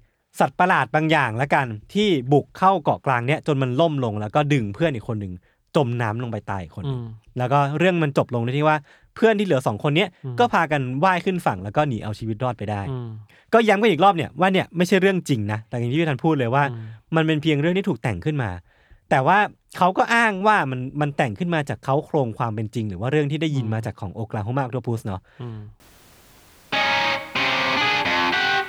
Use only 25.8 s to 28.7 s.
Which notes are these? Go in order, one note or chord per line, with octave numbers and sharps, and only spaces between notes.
C#4 D#4
C3 C#4
D4 G#4
F2
G4 F#5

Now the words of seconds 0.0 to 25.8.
สัตว์ประหลาดบางอย่างละกัน ที่บุกเข้าเกาะกลางเนี้ยจนมันล่มลงแล้วก็ดึงเพื่อนอีกคนหนึ่งจมน้ำลงไปตายอีกคนหอืนึ่งมแล้วก็เรื่องมันจบลงในที่ว่าเพื่อนที่เหลือสองคนเนี้ยอืมก็พากันว่ายขึ้นฝั่งแล้วก็หนีเอาชีวิตรอดไปได้อืมก็ย้ำกันอีกรอบเนี่ยว่าเนี่ยไม่ใช่เรื่องจริงนะแต่อย่างที่พี่ธันพูดเลยว่าอืมมันเป็นเพียงเรื่องที่ถูกแต่งขึ้นมาแต่ว่า เขาก็อ้างว่ามันมันแต่งขึ้นมาจากเขาโครงความเป็นจริง หรือว่าเรื่องที่ได้ยินมาจากของโอคลาโฮมาอ c โ o พุสเนาะอืม